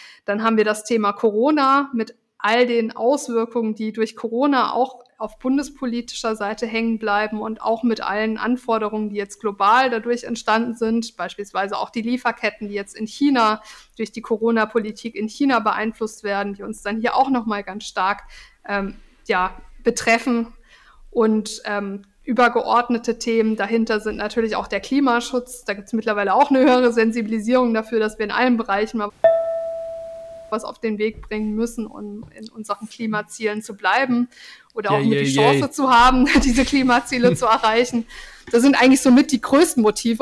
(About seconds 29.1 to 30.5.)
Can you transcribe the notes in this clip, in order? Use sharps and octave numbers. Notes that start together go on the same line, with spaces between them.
E5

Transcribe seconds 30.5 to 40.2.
was auf den Weg bringen müssen, um in unseren Klimazielen zu bleiben oder yeah, auch yeah, die Chance yeah. zu haben, diese Klimaziele zu erreichen. Das sind eigentlich somit die größten Motive.